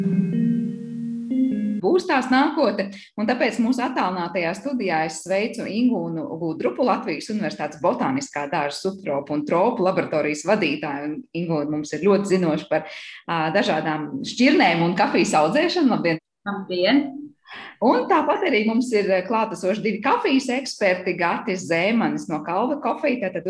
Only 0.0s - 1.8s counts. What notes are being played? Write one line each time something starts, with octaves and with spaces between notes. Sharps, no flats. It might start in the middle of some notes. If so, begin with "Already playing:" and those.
Already playing: D#3 F3 G3 G#3
G3
A#3
C4
G#3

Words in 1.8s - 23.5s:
būs tās nākotne. Un tāpēc mūsu attālinātajā studijā es sveicu Ingūnu Gudrupu, Latvijas Universitātes botāniskā dārza subtropu un tropu laboratorijas vadītāju. Un Ingūna mums ir ļoti zinoša par uh, dažādām šķirnēm un kafijas audzēšanu. Labdien! Labdien! Un tāpat arī mums ir klātesoši divi kafijas eksperti, Gatis Zēmanis no Kalva kofija, tātad